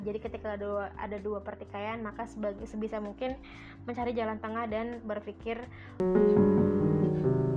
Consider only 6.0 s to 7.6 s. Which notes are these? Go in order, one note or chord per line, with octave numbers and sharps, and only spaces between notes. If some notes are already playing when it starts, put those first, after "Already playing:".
Already playing: F#3
G#3
G2
G2
D#3
F#3
C3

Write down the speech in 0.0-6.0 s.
Jadi ketika ada dua, ada dua pertikaian maka sebagai sebisa mungkin mencari jalan tengah dan berpikir